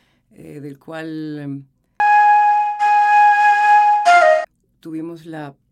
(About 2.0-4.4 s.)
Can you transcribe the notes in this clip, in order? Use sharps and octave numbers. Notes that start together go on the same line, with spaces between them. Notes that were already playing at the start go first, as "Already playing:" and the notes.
Already playing: G#5
G#5
F5
D#5